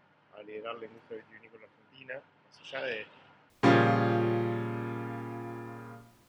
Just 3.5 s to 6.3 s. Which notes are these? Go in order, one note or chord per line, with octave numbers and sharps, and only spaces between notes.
A#2 C#3 F3 G3 C#4 F4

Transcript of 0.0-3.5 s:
a, liderar la industria vitivinícola argentina, más allá de,